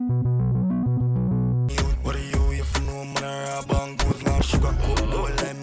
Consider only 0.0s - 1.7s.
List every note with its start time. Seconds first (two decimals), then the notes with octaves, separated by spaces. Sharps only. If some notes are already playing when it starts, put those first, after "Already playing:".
Already playing: B3
0.09 B2
0.25 B2
0.39 F#3
0.55 F#3
0.70 B3
0.86 B2
1.00 B2
1.16 F#3
1.31 B2